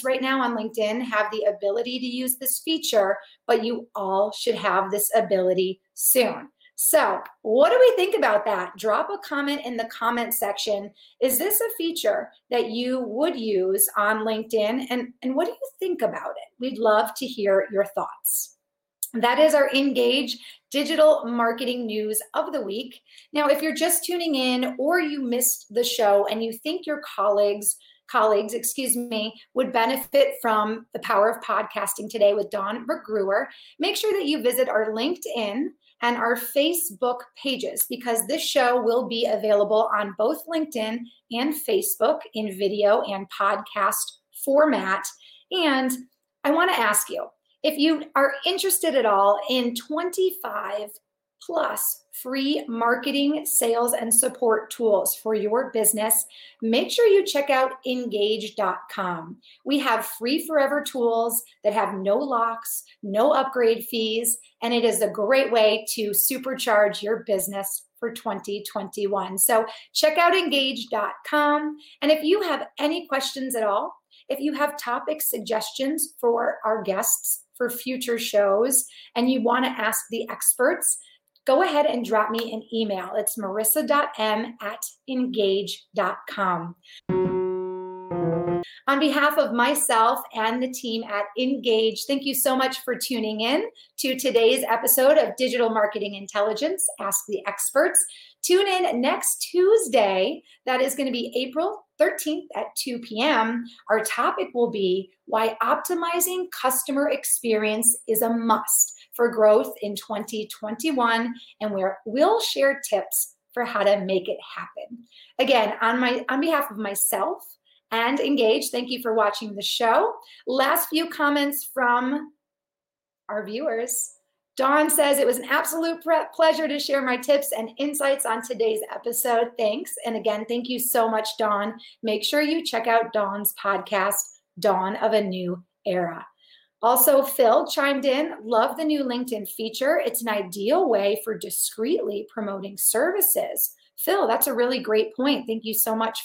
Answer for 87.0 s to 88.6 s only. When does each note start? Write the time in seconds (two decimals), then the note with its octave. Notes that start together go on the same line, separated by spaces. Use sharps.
87.09 F#3
87.25 F#3
88.11 F3
88.21 E3
88.32 F3
88.47 F3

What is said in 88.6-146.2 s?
On behalf of myself and the team at Engage, thank you so much for tuning in to today's episode of Digital Marketing Intelligence Ask the Experts. Tune in next Tuesday. That is going to be April 13th at 2 p.m. Our topic will be why optimizing customer experience is a must for growth in 2021, and where we'll share tips for how to make it happen. Again, on my on behalf of myself and Engage, thank you for watching the show. Last few comments from our viewers. Dawn says it was an absolute pleasure to share my tips and insights on today's episode. Thanks. And again, thank you so much, Dawn. Make sure you check out Dawn's podcast, Dawn of a New Era. Also, Phil chimed in, love the new LinkedIn feature. It's an ideal way for discreetly promoting services. Phil, that's a really great point. Thank you so much